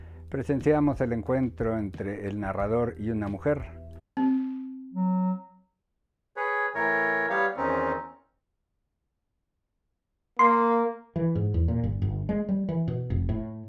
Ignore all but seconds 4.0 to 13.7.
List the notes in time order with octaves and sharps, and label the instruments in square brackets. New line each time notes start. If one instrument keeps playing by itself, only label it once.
[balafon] C4
[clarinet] F#3
[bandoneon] G#4 B4 C#5
A2 E3 A#4 C#5
G3 B3 G4 C#5 F5
E2 D#3 C4 C#4 D#4
[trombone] A#3 [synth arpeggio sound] C6
[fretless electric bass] E3
G#2
E2
A#2
G1
G1
G#3
G3
E3
B2
F1
A2